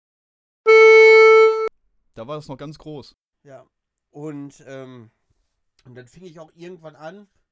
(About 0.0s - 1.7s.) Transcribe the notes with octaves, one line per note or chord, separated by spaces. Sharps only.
A4